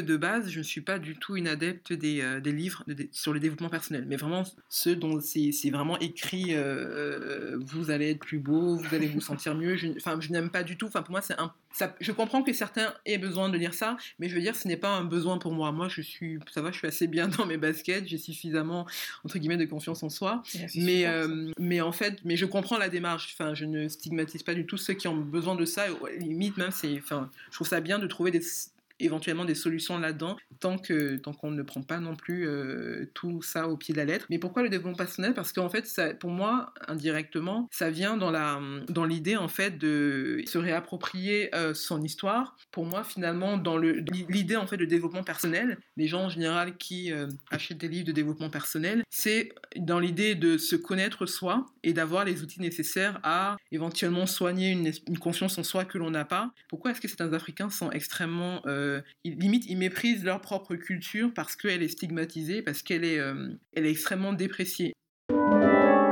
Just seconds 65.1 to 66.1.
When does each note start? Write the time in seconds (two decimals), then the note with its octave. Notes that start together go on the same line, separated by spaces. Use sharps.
65.29 B3 D4 B4
65.47 G#3 D5
65.62 A3 C4 C#4 G4 E5
65.82 C#5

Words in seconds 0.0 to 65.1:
de base, je ne suis pas du tout une adepte des, livres sur le développement personnel, mais vraiment ceux dont c'est vraiment écrit, vous allez être plus beau, vous allez vous sentir mieux. Enfin, je, n'aime pas du tout. Enfin, pour moi, c'est un je comprends que certains aient besoin de lire ça, mais je veux dire, ce n'est pas un besoin pour moi. Moi, je suis, ça va, je suis assez bien dans mes baskets, j'ai suffisamment entre guillemets de confiance en soi. Mais, euh, mais en fait, mais je comprends la démarche. Enfin, je ne stigmatise pas du tout ceux qui ont besoin de ça. Limite même, c'est, enfin, je trouve ça bien de trouver des éventuellement des solutions là-dedans, tant que tant qu'on ne prend pas non plus euh, tout ça au pied de la lettre. Mais pourquoi le développement personnel? Parce qu'en fait, ça, pour moi, indirectement, ça vient dans la dans l'idée en fait de se réapproprier euh, son histoire. Pour moi, finalement, dans le l'idée en fait de développement personnel, les gens en général qui euh, achètent des livres de développement personnel, c'est dans l'idée de se connaître soi et d'avoir les outils nécessaires à éventuellement soigner une, une confiance en soi que l'on n'a pas. Pourquoi est-ce que certains Africains sont extrêmement euh, ils méprisent leur propre culture parce qu'elle est stigmatisée, parce qu'elle est, euh, est extrêmement dépréciée.